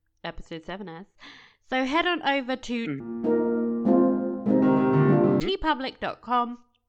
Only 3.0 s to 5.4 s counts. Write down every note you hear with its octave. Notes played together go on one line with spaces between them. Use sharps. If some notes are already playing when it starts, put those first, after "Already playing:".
Already playing: A#2
A#2 A#3 D#4 A#4
G#3 C4 F4
C3 G#3 C4 D#4
C3 D#3
C3 D#3
A#2 D3
A#2 G3 D4 F4
C3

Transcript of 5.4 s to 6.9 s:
teepublic.com